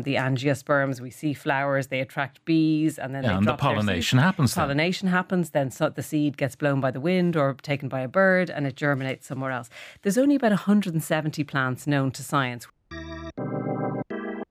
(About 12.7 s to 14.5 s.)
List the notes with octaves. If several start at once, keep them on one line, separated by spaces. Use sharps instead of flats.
D#2 E4 D6 A#6
B2 D3 D#3 G3 C4
G#3 A#3 E4 G4